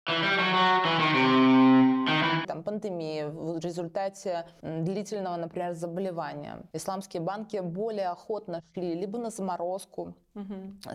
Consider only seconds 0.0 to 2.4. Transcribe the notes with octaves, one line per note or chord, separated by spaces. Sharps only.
E3
G3
F#3
F#3
E3
D#3
C3
D#3
E3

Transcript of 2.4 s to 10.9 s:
там, пандемии, пандемии, в результате длительного, например, заболевания. Исламские банки более охотно шли либо на заморозку, угу.